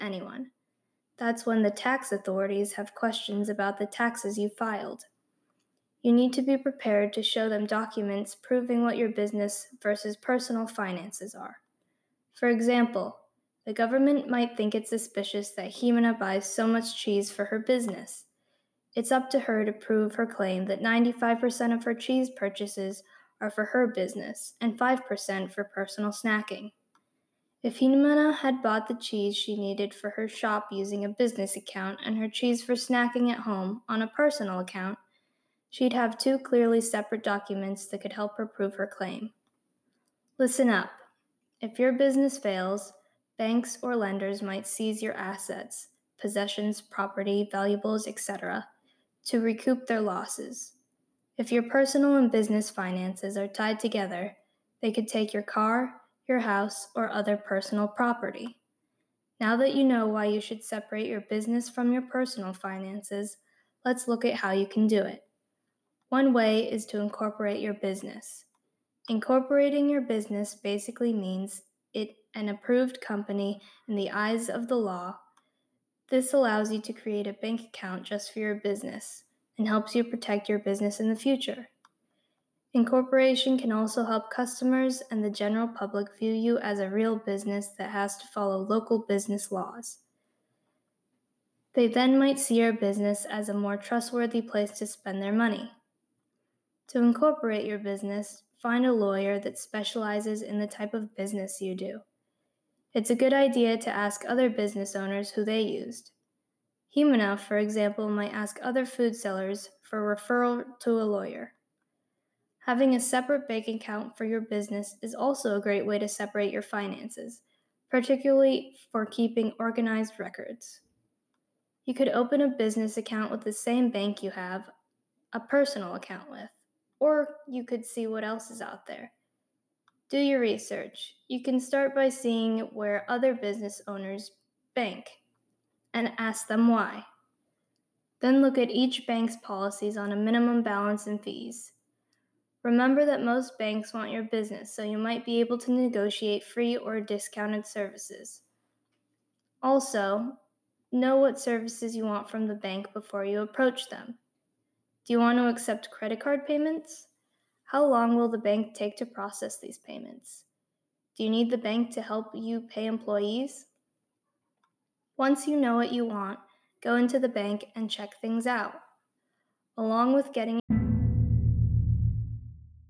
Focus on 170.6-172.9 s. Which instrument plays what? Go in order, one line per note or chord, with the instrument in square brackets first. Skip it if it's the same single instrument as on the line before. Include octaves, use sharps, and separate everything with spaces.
[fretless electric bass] D#1 A1 A3 B3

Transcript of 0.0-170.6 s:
anyone. That's when the tax authorities have questions about the taxes you filed. You need to be prepared to show them documents proving what your business versus personal finances are. For example, the government might think it's suspicious that Jimena buys so much cheese for her business. It's up to her to prove her claim that 95% of her cheese purchases are for her business and 5% for personal snacking. If Jimena had bought the cheese she needed for her shop using a business account and her cheese for snacking at home on a personal account, she'd have two clearly separate documents that could help her prove her claim. Listen up. If your business fails, banks or lenders might seize your assets, possessions, property, valuables, etc., to recoup their losses. If your personal and business finances are tied together, they could take your car, your house, or other personal property. Now that you know why you should separate your business from your personal finances, let's look at how you can do it. One way is to incorporate your business. Incorporating your business basically means it an approved company in the eyes of the law. This allows you to create a bank account just for your business and helps you protect your business in the future. Incorporation can also help customers and the general public view you as a real business that has to follow local business laws. They then might see your business as a more trustworthy place to spend their money. To incorporate your business, find a lawyer that specializes in the type of business you do. It's a good idea to ask other business owners who they used. Jimena, for example, might ask other food sellers for a referral to a lawyer. Having a separate bank account for your business is also a great way to separate your finances, particularly for keeping organized records. You could open a business account with the same bank you have a personal account with or you could see what else is out there. Do your research. You can start by seeing where other business owners bank and ask them why. Then look at each bank's policies on a minimum balance and fees. Remember that most banks want your business, so you might be able to negotiate free or discounted services. Also, know what services you want from the bank before you approach them. Do you want to accept credit card payments? How long will the bank take to process these payments? Do you need the bank to help you pay employees? Once you know what you want, go into the bank and check things out. Along with getting